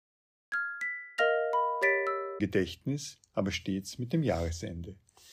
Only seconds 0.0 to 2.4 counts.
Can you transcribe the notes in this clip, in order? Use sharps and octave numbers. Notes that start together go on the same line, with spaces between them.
F6 G#6
B6
A#4 D#5 F5 F6 A#6 F7
B5
G4 C#5 A6 B6 D7
E6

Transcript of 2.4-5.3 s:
Gedächtnis, aber stets mit dem Jahresende.